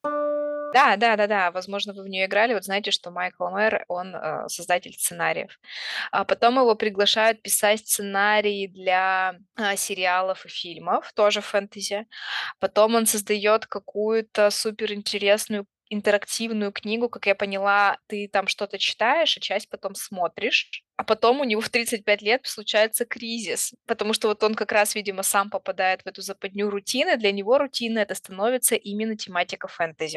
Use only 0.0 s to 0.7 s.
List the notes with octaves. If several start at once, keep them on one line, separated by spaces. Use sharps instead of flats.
D4